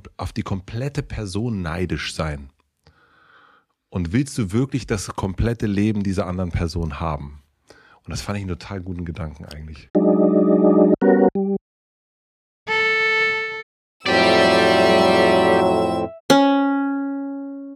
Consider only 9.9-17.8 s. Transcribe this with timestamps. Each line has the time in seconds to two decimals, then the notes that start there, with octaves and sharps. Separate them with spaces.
9.95 F#3 G#3 D4 D#4
11.01 G3 B3 C#4 F#4 A#4
11.35 G3
12.68 A4
14.06 F2 A2 F#3 C4 G4 D5 E5 E6
16.30 C#4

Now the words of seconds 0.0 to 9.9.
auf die komplette Person neidisch sein. Und willst du wirklich das komplette Leben dieser anderen Person haben? Und das fand ich einen total guten Gedanken eigentlich.